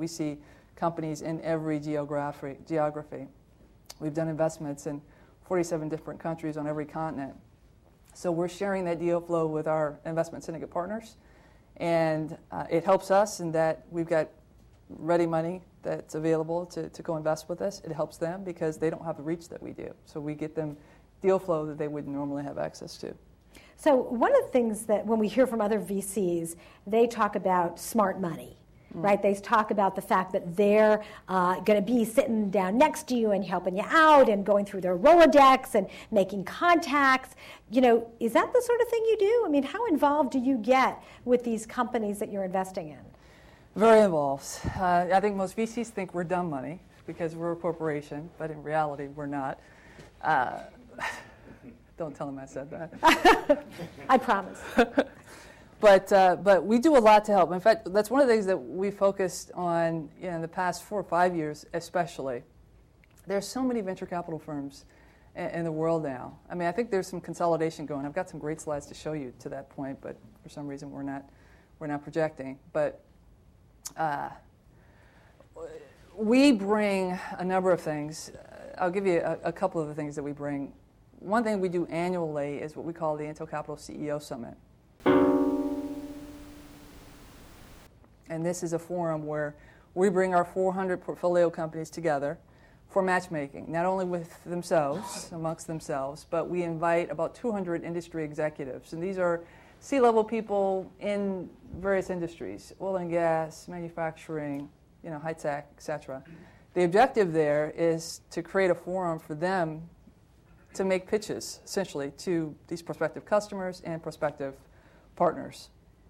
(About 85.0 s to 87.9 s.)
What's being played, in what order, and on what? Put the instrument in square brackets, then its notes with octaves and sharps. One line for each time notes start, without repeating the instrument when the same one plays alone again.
[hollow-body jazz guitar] C#4 D4 F#4 A#4 C5 D5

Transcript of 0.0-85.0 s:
We see companies in every geography. geography. We've done investments in 47 different countries on every continent. So we're sharing that deal flow with our investment syndicate partners, and uh, it helps us in that we've got ready money that's available to, to go invest with us. It helps them because they don't have the reach that we do. So we get them deal flow that they would normally have access to. So, one of the things that when we hear from other VCs, they talk about smart money. Mm. Right, they talk about the fact that they're uh, going to be sitting down next to you and helping you out, and going through their Rolodex and making contacts. You know, is that the sort of thing you do? I mean, how involved do you get with these companies that you're investing in? Very involved. Uh, I think most VCs think we're dumb money because we're a corporation, but in reality, we're not. Uh, don't tell them I said that. I promise. but uh, but we do a lot to help. In fact, that's one of the things that we focused on you know, in the past four or five years, especially. There's so many venture capital firms in, in the world now. I mean, I think there's some consolidation going. I've got some great slides to show you to that point, but for some reason we're not we're not projecting. But uh, we bring a number of things. I'll give you a, a, couple of the things that we bring. One thing we do annually is what we call the Intel Capital CEO Summit.